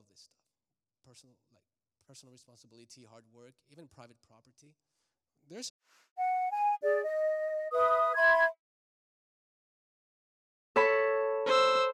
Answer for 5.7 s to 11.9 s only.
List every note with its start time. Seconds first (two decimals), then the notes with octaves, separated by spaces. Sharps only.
6.16 F#5
6.50 G#5
6.82 G#4 D5
7.03 D#5
7.72 B4 E5 D#6
8.16 E5 B5 C6 G#6
10.76 A4 C#5 B5
11.46 C5 E6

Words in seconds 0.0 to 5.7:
of this stuff. Personal like personal responsibility, hard work, even private property. There's